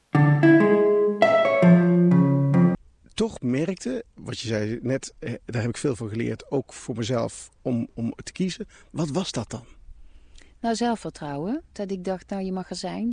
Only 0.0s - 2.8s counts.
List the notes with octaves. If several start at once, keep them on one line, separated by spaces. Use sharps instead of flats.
D3
E4
G#3
E5
C#5
F3
C#3
F2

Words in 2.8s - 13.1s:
toch merkte, wat je zei net, eh, daar heb ik veel van geleerd, ook voor mezelf om, om te kiezen. Wat was dat dan? Nou, zelfvertrouwen. Dat ik dacht, nou, je mag er zijn.